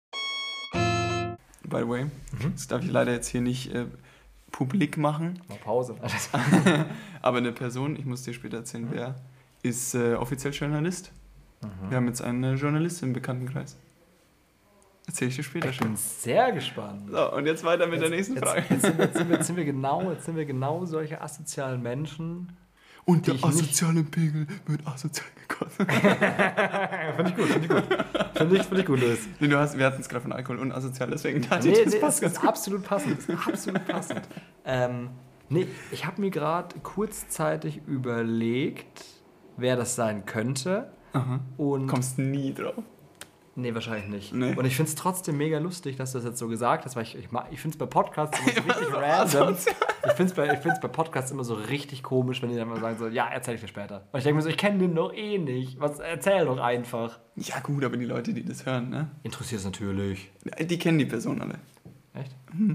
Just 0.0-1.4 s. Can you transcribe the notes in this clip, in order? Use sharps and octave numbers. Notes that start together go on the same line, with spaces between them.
C#6
F2 A2 F4 E6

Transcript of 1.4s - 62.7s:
By the way, Mhm. das darf ich leider jetzt hier nicht äh, publik machen, Mal Pause. aber eine Person, ich muss dir später erzählen, wer, ist äh, offiziell Journalist. Wir haben jetzt eine Journalistin im Bekanntenkreis. Erzähle ich dir später Ich schon. bin sehr gespannt. So, und jetzt weiter mit der nächsten jetzt, Frage. Jetzt, jetzt, sind wir, jetzt, sind wir genau, jetzt sind wir genau solche asozialen Menschen. Und der ich nicht- asoziale Pegel wird asozial gekostet. Finde ich gut, finde ich gut. Finde ich, finde ich gut, Luis. nee, du hast, wir hatten es gerade von Alkohol und asozial, deswegen dachte Nee, ich, das nee, passt ganz ist gut. absolut passend. Ist absolut passend. ähm, nee, ich habe mir gerade kurzzeitig überlegt, wer das sein könnte. Aha. Und Kommst nie drauf. Nee, wahrscheinlich nicht. Nee. Und ich finde es trotzdem mega lustig, dass du das jetzt so gesagt hast, weil ich, ich, ich finde es bei Podcasts immer so richtig random. Ich finde es bei, ich find's bei Podcasts immer so richtig komisch, wenn die dann mal sagen so, ja, erzähl ich dir später. Und ich denke mir so, ich kenne den doch eh nicht. Was, erzähl doch einfach. Ja gut, aber die Leute, die das hören, ne? Interessiert es natürlich. Die kennen die Person alle. Echt?